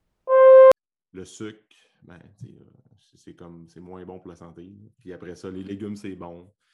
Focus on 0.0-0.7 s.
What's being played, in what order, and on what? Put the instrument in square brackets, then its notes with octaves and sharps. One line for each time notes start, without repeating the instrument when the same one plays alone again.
[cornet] C5